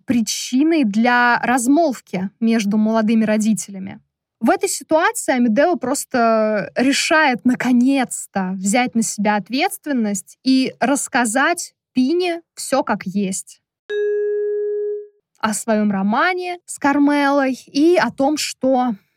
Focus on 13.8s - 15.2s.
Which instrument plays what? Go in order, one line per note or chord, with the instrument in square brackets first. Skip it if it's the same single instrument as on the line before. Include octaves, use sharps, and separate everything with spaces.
[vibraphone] G#4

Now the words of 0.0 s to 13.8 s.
причиной для размолвки между молодыми родителями. В этой ситуации Амидео просто решает наконец-то взять на себя ответственность и рассказать Пине все как есть